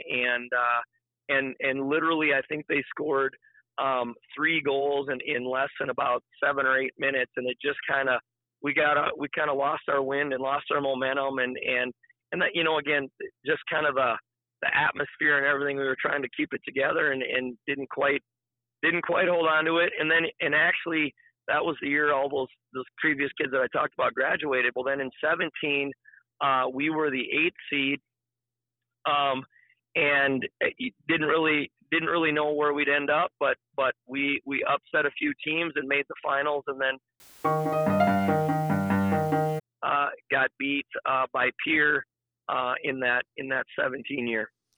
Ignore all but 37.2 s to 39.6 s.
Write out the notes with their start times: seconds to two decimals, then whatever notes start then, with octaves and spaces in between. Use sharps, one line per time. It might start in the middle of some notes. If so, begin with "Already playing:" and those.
37.44 D#3 C#6
37.66 D#3
37.72 D#5
37.86 G2 D#5
38.00 F5
38.07 G2
38.28 D#3
38.49 D#3
38.70 G2
38.90 G2
39.12 D#3
39.32 D#3